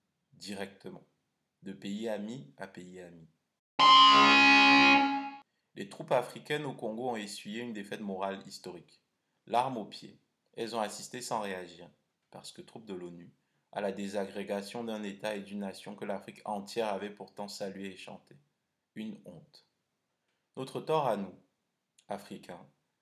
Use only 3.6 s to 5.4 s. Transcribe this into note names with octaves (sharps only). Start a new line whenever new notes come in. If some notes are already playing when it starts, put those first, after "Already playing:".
C#4 C6